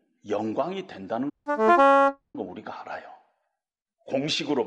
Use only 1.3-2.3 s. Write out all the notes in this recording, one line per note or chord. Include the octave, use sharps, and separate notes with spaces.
D4
A3
F4
C#4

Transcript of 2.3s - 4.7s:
거 우리가 알아요. 공식으로